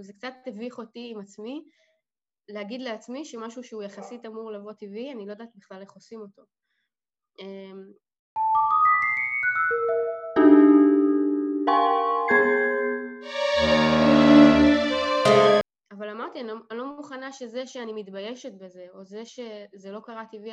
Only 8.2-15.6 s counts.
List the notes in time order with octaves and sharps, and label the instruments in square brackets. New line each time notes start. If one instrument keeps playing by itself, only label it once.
[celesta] A5
D6
D#6
B6
C7
C#7
F#6
E6
A#4
E5
[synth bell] D4 D#4 F#4 G4 A4
A#4 F5 G5 G#5 C6 C#6
B3 G#4 G6 G#6 C7
[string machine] C#5 D5 A#5
[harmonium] D#2
[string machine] D4 E5
D5
[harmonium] C5
[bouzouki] G#3 A3 [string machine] G#6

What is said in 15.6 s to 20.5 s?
אבל אמרתי, אני לא, אני לא מוכנה שזה שאני מתביישת בזה, או זה שזה לא קרה טבעי